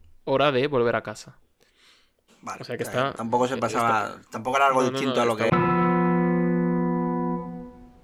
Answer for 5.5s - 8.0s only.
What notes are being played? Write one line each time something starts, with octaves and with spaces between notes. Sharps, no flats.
F3 B3 E6